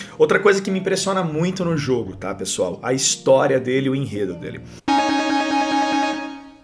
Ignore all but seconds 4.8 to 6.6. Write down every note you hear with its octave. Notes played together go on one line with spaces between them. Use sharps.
C#4 D#4 G#5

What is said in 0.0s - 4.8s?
Outra coisa que me impressiona muito no jogo, tá, pessoal? A história dele, o enredo dele.